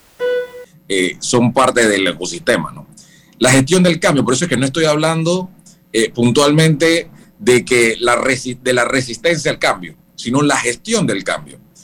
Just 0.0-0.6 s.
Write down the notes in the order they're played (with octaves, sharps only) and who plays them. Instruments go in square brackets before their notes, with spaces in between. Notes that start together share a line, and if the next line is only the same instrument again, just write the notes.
[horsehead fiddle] B4